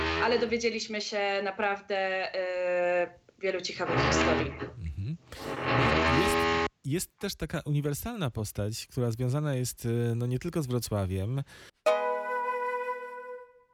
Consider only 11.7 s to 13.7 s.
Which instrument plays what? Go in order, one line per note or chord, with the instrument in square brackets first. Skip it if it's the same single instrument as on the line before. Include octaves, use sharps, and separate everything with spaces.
[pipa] G#3 B3 D#5 [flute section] B4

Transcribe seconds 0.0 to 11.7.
ale dowiedzieliśmy się naprawdę e, wielu ciekawych historii. Mhm. Jest, jest też taka uniwersalna postać, która związana jest y, no, nie tylko z Wrocławiem,